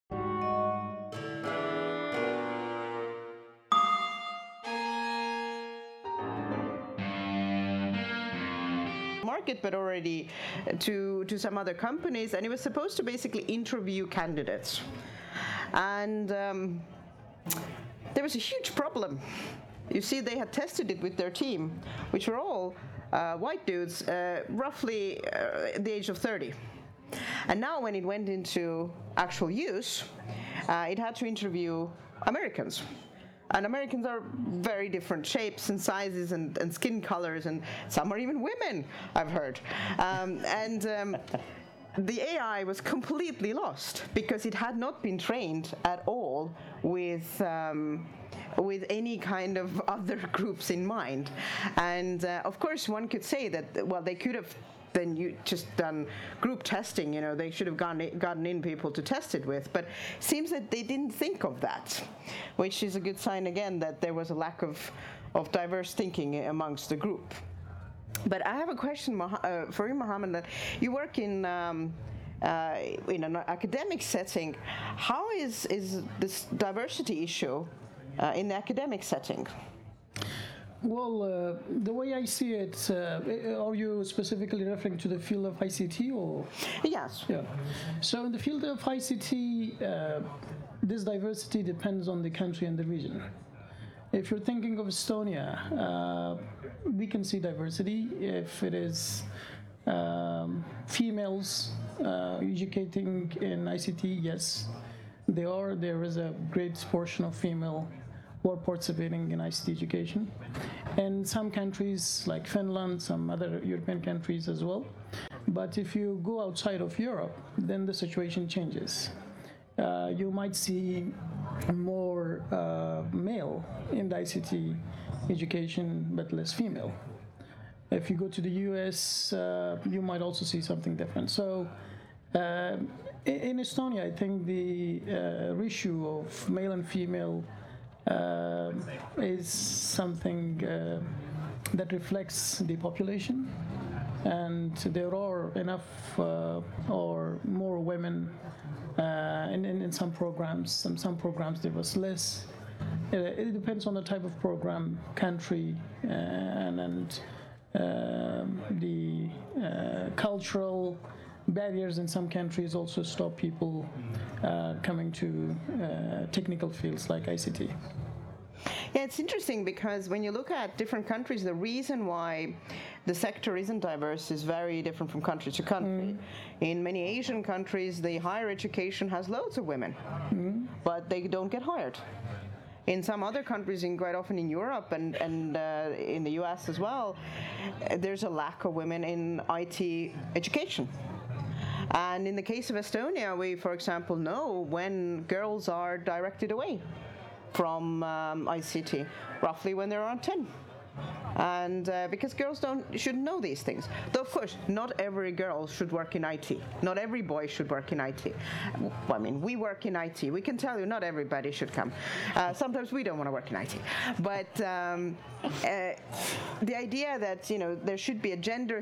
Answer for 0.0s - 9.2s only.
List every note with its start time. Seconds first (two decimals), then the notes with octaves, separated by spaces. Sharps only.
0.11 G#2 G3 F#4
0.42 D#5
1.12 D3 E4 A4
1.44 E3 B3 D4 G#4 E5
2.12 A#2 B3 F#4 A#4
3.72 F5 D#6
4.64 A#3 G#5
6.04 G4 A#5
6.18 A1 F#2
6.36 G#3 D4
6.50 E1 C2 D#4 C5 D5
6.98 G2
7.93 A#3
8.33 F2
8.86 G4